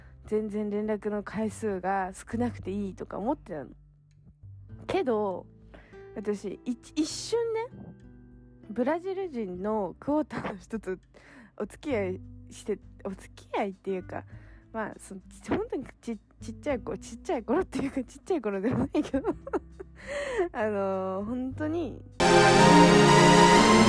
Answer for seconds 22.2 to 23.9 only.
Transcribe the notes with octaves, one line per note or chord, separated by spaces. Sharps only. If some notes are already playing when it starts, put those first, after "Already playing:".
Already playing: C3 F3 G#3 G5 A5
D3 F3 G#3 A#5
B5
A#2 F#3 A3 C6